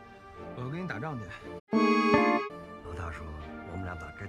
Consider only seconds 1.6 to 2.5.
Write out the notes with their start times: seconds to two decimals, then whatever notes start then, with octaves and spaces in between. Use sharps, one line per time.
1.73 A3 A#3 D#4 G#4 C#6 D#6
2.14 D4 F4